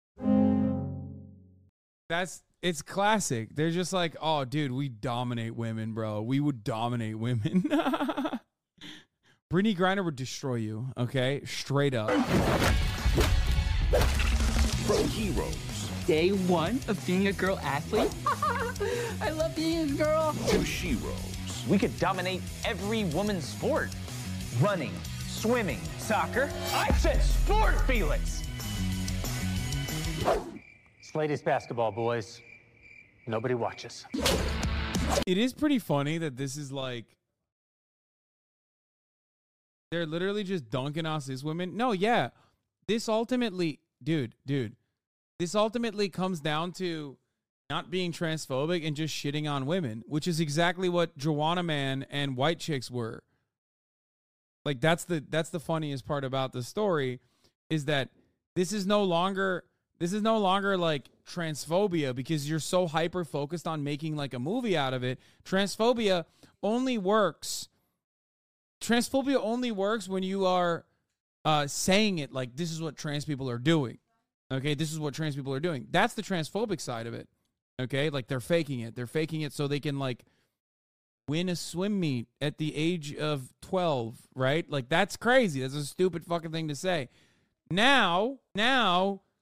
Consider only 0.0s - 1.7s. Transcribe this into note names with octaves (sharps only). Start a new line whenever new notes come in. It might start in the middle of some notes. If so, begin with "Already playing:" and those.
F#2 C#3 G#3 C4